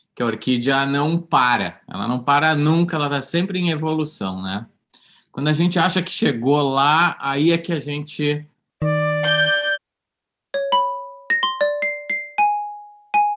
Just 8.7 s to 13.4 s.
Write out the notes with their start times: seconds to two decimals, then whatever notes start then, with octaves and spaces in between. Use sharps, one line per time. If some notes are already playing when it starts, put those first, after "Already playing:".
8.82 D#3 D5
9.25 G6
10.54 C#5
10.72 B5
11.30 A#6
11.43 C6
11.61 D5
11.82 C7
12.10 C7
12.38 G#5
13.14 G#5